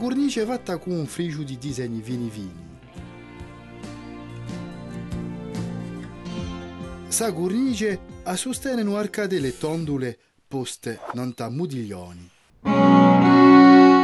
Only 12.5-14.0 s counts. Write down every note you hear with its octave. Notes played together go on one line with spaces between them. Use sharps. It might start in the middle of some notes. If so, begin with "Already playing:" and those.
B2 F#3 G#3 C#4
C#4 F#4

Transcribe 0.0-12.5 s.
cornice fatta con un frigo di disegni fini fini. Sa cornice a sostiene arcatelle tondule poste nonta modiglioni,